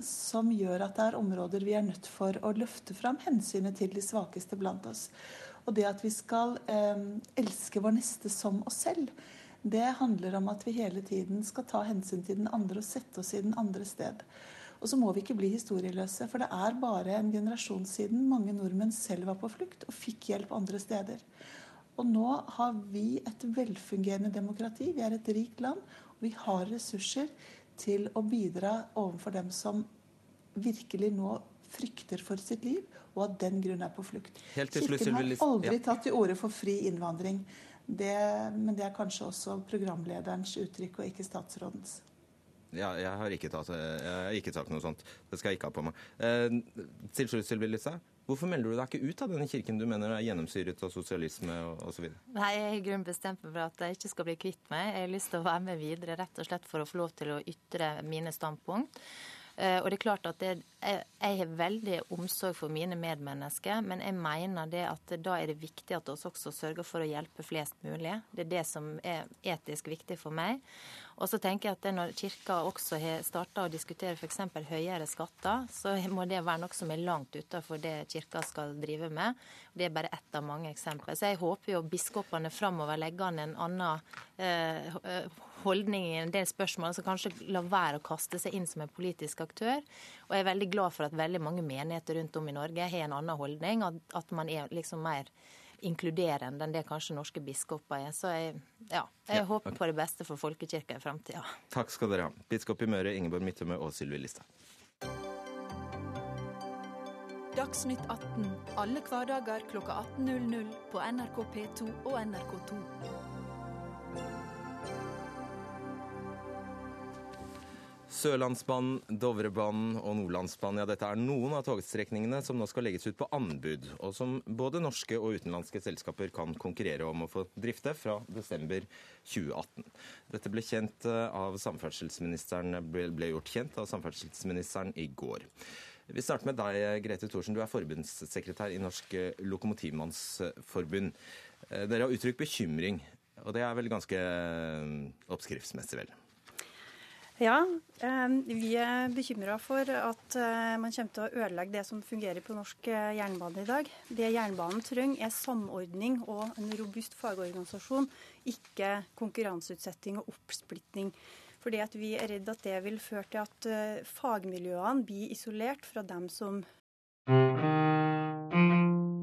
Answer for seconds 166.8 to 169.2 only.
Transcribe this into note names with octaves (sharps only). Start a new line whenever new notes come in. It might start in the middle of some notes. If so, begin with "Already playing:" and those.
C3
D#3
F3